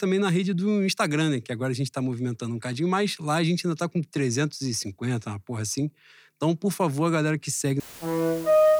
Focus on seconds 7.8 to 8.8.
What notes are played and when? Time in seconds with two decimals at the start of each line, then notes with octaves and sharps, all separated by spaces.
8.03 E3
8.46 D#5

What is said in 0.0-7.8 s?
também na rede do Instagram, né? Que agora a gente está movimentando um cadinho mais. Lá a gente ainda está com 350, uma porra assim. Então, por favor, a galera que segue